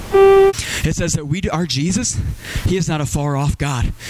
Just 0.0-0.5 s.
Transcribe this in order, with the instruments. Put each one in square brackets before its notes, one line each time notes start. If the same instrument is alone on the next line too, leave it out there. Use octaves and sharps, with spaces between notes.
[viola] G4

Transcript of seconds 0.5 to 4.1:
It says that we, our Jesus, He is not a far off God.